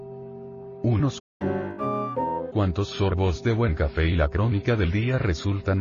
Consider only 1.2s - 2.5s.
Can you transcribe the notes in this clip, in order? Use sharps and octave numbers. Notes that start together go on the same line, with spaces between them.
G1 F#2 F#3 G3
B2 G#3 C#4 D6
E2 B3 C4 A#5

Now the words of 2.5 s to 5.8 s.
cuantos sorbos de buen café y la crónica del día resultan